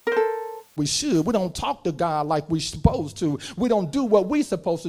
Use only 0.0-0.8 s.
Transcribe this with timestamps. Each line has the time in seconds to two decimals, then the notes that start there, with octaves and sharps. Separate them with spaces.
0.07 A#4
0.12 C5
0.16 A4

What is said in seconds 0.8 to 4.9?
we should. We don't talk to God like we're supposed to. We don't do what we're supposed to